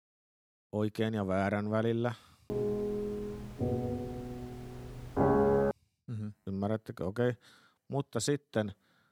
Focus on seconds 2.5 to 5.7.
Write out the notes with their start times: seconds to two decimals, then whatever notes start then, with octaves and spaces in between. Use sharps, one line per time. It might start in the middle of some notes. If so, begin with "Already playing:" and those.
Already playing: B2 G#3 D#4
3.58 C#2 B2 B3
5.17 C#2 C#3 G#3 C#4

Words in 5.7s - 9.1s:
mm-hmm. ymmärrättekö, okei, mutta sitten,